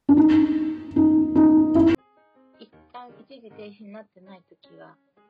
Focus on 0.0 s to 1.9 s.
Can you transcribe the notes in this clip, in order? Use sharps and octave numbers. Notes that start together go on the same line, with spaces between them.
D4
D#4
D#4
D#4
E4